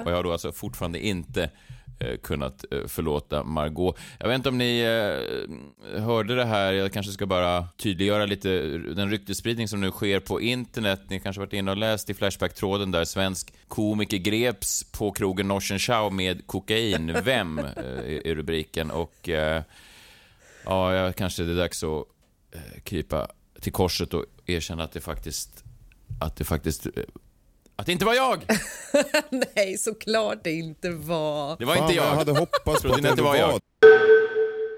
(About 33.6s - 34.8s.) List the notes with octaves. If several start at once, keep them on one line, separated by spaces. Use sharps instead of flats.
A4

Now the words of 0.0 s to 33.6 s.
och jag har då alltså fortfarande inte eh, kunnat eh, förlåta Margot. Jag vet inte om ni eh, hörde det här, jag kanske ska bara tydliggöra lite den ryktesspridning som nu sker på internet. Ni kanske varit inne och läst i Flashback-tråden där svensk komiker greps på krogen Norsen Chow med kokain. Vem? eh, är rubriken och eh, Ja, kanske det är dags att eh, krypa till korset och erkänna att det faktiskt... Att det faktiskt... Att det inte var jag! Nej, såklart det inte var. Det var Fan, inte jag. jag hade hoppats på att det det var var jag?